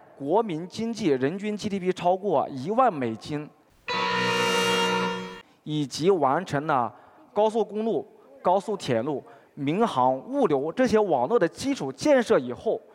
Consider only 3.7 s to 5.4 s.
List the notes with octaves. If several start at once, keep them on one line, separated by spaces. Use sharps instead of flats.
F#3 A#4 B4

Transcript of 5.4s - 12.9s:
以及完成了高速公路、高速铁路、民航、物流这些网络的基础建设以后，